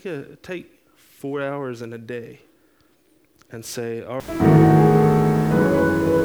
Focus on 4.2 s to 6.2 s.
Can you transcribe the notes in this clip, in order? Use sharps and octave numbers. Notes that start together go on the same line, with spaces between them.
E4
A1 G#2 D#3 A3 F#4
F#4
G#4
A4
F#2 E3 G#3 B4
C#5
B4
B4